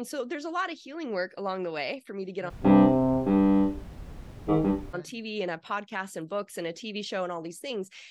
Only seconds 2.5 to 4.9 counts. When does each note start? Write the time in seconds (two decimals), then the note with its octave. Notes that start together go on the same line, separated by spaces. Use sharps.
2.64 G2 C3
3.26 G2
4.48 G#2 D#3
4.64 G2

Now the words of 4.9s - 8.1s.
on TV and a podcast and books and a TV show and all these things.